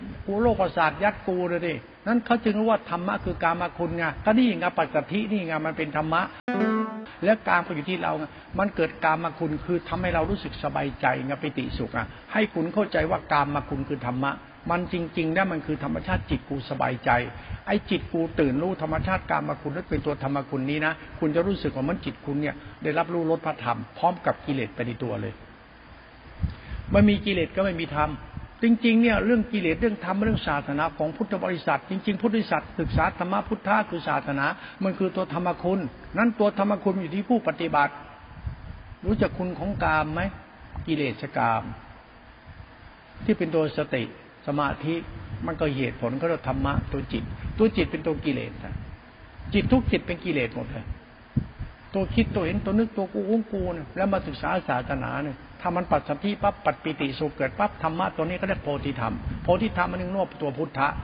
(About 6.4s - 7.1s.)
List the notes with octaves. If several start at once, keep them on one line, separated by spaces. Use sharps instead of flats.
B3
G3
A3